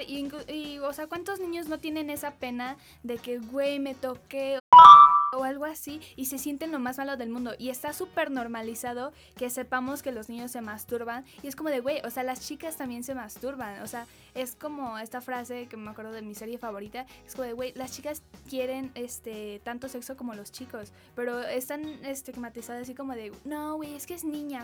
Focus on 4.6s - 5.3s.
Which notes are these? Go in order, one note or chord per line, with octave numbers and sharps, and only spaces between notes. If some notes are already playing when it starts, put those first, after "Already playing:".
B5
E6
D6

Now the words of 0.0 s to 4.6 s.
Y, y, o sea, ¿cuántos niños no tienen esa pena de que, güey, me toqué